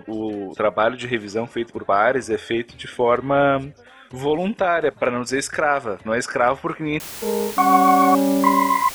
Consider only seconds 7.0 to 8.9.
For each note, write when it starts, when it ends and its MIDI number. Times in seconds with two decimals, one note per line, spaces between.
7.23 7.48 56
7.23 7.48 69
7.23 7.48 70
7.58 8.80 55
7.58 8.80 61
7.58 8.15 78
7.58 8.15 85
8.44 8.89 83
8.44 8.89 84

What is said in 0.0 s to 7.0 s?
o trabalho de revisão feito por pares é feito de forma voluntária, para não dizer escrava. Não é escravo porque ninguém